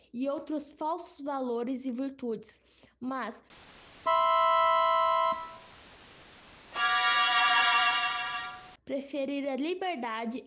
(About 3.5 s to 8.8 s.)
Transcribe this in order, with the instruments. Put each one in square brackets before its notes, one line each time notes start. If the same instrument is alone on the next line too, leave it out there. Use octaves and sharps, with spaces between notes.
[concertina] E5 B5 C6
[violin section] F#5 B5 D6 F6 G#6 A#6